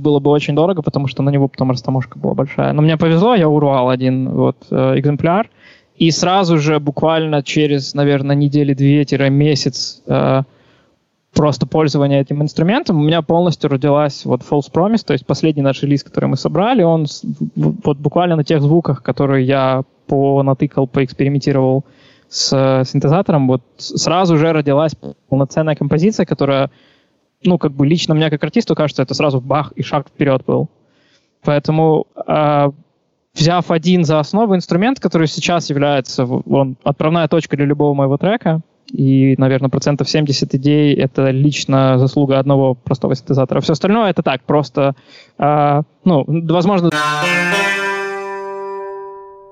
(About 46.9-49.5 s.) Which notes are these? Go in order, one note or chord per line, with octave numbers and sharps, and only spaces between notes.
D3
F3
G3